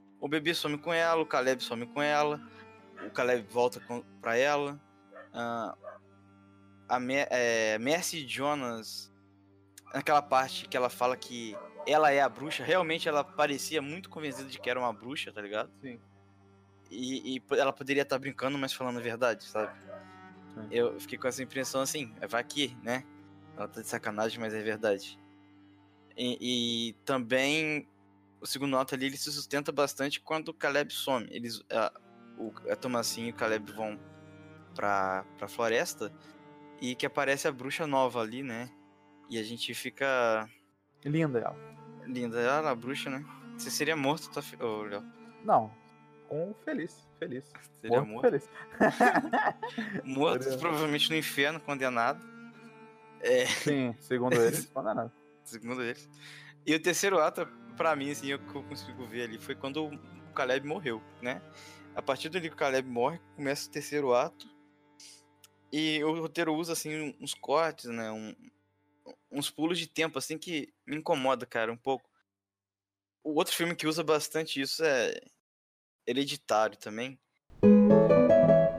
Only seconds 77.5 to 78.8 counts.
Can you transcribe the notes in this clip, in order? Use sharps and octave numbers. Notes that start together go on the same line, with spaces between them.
G#3 G#4 B4
E3 A4 C#5
B4 D5
B3
C#5 E5
E3
C#5 E5